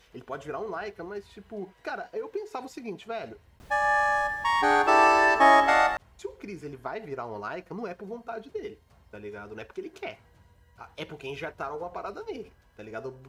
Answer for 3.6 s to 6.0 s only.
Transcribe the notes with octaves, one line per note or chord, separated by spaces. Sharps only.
D5 G#5
A#5 C#6
D4 G#4 F#5 G5
E4 G4 A4 D5 A5
C#4 E4 D#5 G#5 C#6
D5 D#5 F5 F#5 A5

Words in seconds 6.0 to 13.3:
Se o Chris ele vai virar um Laika, não é por vontade dele tá ligado? Não é porque ele quer. Tá? É porque injetaram alguma parada nele, tá ligado?